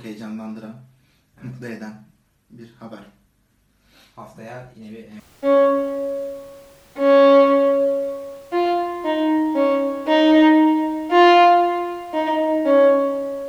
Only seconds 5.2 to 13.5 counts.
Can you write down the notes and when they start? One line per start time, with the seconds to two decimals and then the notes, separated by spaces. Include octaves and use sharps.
5.44 C#4
6.98 C#4
8.53 F4
9.04 D#4
9.56 C#4
10.07 D#4
11.11 F4
12.14 D#4
12.65 C#4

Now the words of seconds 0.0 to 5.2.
heyecanlandıran, Evet. mutlu eden bir haber. Haftaya yine bir e,